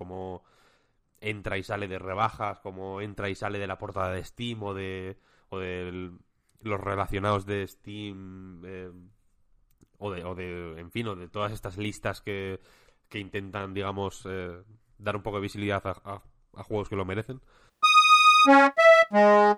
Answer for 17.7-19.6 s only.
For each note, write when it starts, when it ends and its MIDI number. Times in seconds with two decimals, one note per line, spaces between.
17.84 18.46 87
18.47 18.67 61
18.78 19.02 76
19.13 19.52 56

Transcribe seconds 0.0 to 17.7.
Cómo entra y sale de rebajas, cómo entra y sale de la portada de Steam o de o de los relacionados de Steam eh, o de, o de en fin, o de todas estas listas que, que intentan, digamos, eh, dar un poco de visibilidad a juegos que lo merecen.